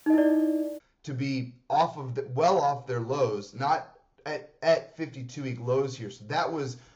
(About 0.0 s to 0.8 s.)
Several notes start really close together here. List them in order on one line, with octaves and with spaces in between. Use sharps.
D#4 D#5 E4 D5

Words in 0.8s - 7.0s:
to be off of the, well off their lows, not at, at 52 week lows here. So that was